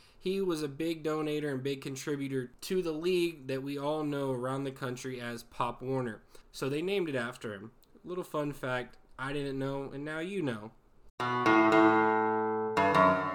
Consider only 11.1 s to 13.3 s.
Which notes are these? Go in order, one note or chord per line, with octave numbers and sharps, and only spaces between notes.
B2
A2
A2
G2
F#2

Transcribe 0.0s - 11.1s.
he was a big donator and big contributor to the league that we all know around the country as Pop Warner. So they named it after him. Little fun fact I didn't know, and now you know.